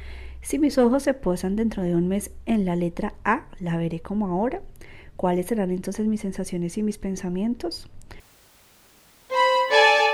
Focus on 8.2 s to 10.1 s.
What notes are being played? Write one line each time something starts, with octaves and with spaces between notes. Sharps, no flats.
C5 B5
A4 D5 G#5 A5